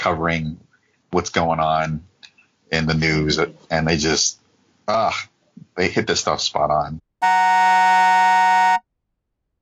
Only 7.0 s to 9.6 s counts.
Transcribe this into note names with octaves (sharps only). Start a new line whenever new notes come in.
F#5 A#5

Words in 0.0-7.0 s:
covering what's going on in the news, and they just ah they hit this stuff spot on.